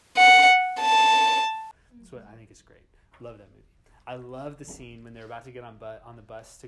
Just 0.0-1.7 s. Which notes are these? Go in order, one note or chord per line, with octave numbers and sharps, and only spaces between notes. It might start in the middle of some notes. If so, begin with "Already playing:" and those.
F#5
A5